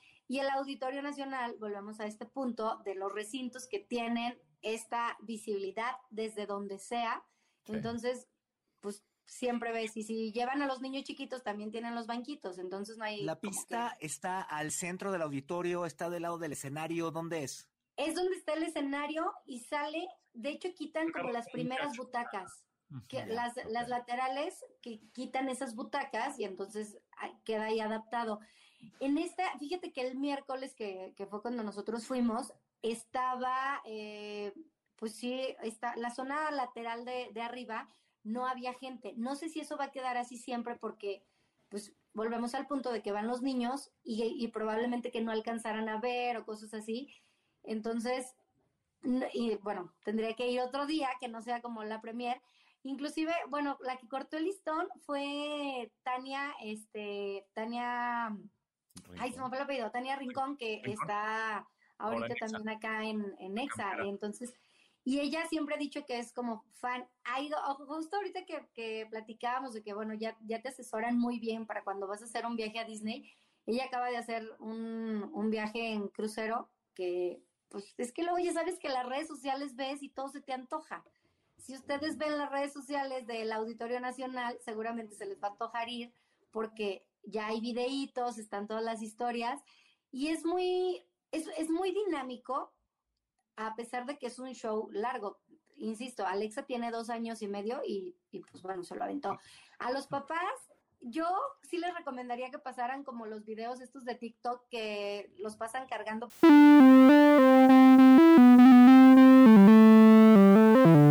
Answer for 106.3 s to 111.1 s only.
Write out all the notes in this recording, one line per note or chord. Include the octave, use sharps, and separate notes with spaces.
E4
D4
C4
D4
C4
C4
C4
E4
B3
B3
C4
B3
C4
C4
A3
G3
A3
G3
A3
C4
E3
D3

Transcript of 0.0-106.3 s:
y el Auditorio Nacional, volvemos a este punto de los recintos que tienen esta visibilidad desde donde sea. Entonces, pues siempre ves, y si llevan a los niños chiquitos también tienen los banquitos, entonces no hay... La pista está al centro del auditorio, está del lado del escenario, ¿dónde es? Es donde está el escenario y sale, de hecho quitan como las primeras butacas. que las, las laterales que quitan esas butacas y entonces queda ahí adaptado. En esta, fíjate que el miércoles que, que fue cuando nosotros fuimos, estaba, eh, pues sí, está, la zona lateral de, de arriba no había gente. No sé si eso va a quedar así siempre porque, pues, volvemos al punto de que van los niños y, y probablemente que no alcanzaran a ver o cosas así. Entonces, y bueno, tendría que ir otro día que no sea como la premier. Inclusive, bueno, la que cortó el listón fue Tania, este, Tania, ay, se me fue el apellido, Tania Rincón, que está ahorita también acá en, en Exa. Entonces, y ella siempre ha dicho que es como fan. Ha ido, justo ahorita que, que platicábamos de que, bueno, ya, ya te asesoran muy bien para cuando vas a hacer un viaje a Disney. Ella acaba de hacer un, un viaje en crucero que, pues, es que luego ya sabes que las redes sociales ves y todo se te antoja. Si ustedes ven las redes sociales del Auditorio Nacional, seguramente se les va a antojar ir porque ya hay videitos, están todas las historias y es muy, es, es muy dinámico a pesar de que es un show largo, insisto, Alexa tiene dos años y medio y, pues bueno, se lo aventó. A los papás, yo sí les recomendaría que pasaran como los videos estos de TikTok que los pasan cargando